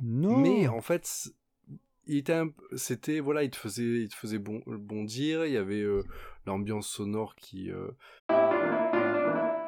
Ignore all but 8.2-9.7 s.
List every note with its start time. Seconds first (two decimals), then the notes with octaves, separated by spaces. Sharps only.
8.29 A2 E4 G4
8.51 D4 F4
8.61 E3 A#3
8.72 E4
8.93 A2 D4 F4
9.14 D4
9.25 E3 A#3
9.35 E4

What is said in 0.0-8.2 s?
Non Mais en fait, il était un c'était voilà, il te faisait il te faisait bon bondir, il y avait euh, l'ambiance sonore qui euh,